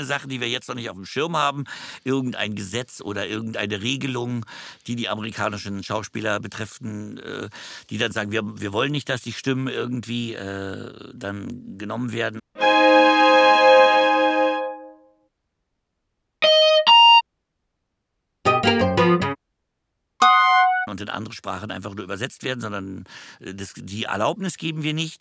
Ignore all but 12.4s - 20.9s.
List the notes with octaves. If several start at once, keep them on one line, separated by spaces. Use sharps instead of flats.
D#4 C5 G#5
D#5
A#5
B2 G4 D#5
A#3 G4 A#4
F#2 C5
F3 B3 B4
C#3
F#5 C6 D#6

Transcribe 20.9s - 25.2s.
und in andere Sprachen einfach nur übersetzt werden, sondern äh, das, die Erlaubnis geben wir nicht.